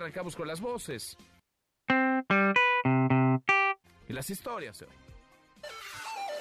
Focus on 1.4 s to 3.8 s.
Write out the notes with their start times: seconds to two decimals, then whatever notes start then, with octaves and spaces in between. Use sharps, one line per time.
1.90 C4
2.31 G3
2.56 B4
2.85 C3
3.10 C3
3.49 G4